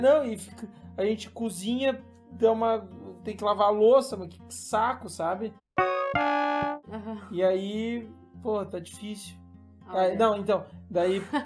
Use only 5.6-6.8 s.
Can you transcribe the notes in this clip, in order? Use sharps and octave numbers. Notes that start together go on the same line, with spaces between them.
F#4 C#5 D#6
D4 F5 F#5 G#5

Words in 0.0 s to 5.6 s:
Não, e fica- a gente cozinha, dá uma. Tem que lavar a louça, mas que saco, sabe?